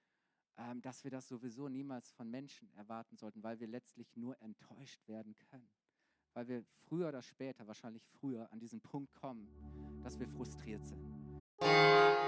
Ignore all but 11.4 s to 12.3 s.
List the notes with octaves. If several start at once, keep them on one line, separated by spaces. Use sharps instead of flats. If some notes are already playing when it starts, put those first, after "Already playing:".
D#3 F3 G#4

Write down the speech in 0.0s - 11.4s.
ähm, dass wir das sowieso niemals von Menschen erwarten sollten, weil wir letztlich nur enttäuscht werden können. Weil wir früher oder später, wahrscheinlich früher, an diesen Punkt kommen, dass wir frustriert sind.